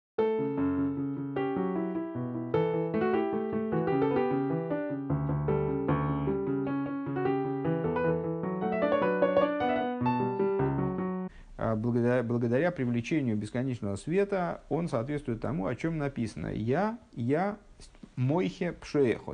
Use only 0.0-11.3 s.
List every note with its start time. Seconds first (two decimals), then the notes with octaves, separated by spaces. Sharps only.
0.18 A3 A4
0.38 C#3
0.58 F#2
0.77 C#3
0.97 C#3
1.17 C#3
1.36 C#4 G4
1.56 F#3
1.75 E4
1.95 E4
2.15 B2
2.34 E4
2.54 E3 A4
2.73 E3
2.94 A3
3.01 F#4
3.13 E4 G4
3.33 A3
3.53 A3
3.72 E3 F#4
3.87 C#3 G4
4.02 A4
4.11 B3
4.16 G4
4.31 C#3
4.50 E3
4.70 D4
4.90 C#3
5.10 D2
5.29 D2
5.48 G3 A4
5.68 C#3
5.88 D2
6.08 C#3
6.27 G3
6.47 C#3
6.67 C#4
6.86 C#4
7.06 C#3
7.16 F#4
7.25 C#3 G4
7.45 C#3
7.65 E3
7.84 E2 A4
7.96 B4
8.04 E3 A4
8.24 E3
8.43 F#3
8.61 A3 F#5
8.72 E5
8.82 D4 D5
8.92 C#5
9.01 F#3 B4
9.21 D4 C#5
9.37 C#5
9.41 D4 D5
9.60 B3 F#5
9.69 E5
9.76 B3 F#5
10.01 B2 A5
10.20 G3
10.39 G3
10.59 C#2
10.78 F#3
10.98 F#3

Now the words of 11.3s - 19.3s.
а, благодаря, благодаря привлечению бесконечного света, он соответствует тому, о чем написано. «Я, я, мойхе пшеехо,